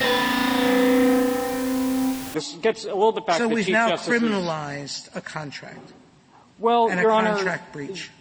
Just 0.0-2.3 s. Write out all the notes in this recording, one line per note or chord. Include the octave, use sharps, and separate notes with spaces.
C4 B4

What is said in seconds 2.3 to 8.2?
This gets a little bit back so to we've now Justice's criminalized a contract. Well, and Your a Honor, breach.